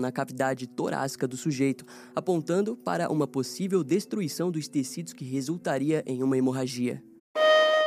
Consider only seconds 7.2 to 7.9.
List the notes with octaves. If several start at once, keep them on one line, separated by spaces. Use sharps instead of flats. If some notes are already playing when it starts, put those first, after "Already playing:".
D#5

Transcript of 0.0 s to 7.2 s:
na cavidade torácica do sujeito, apontando para uma possível destruição dos tecidos que resultaria em uma hemorragia.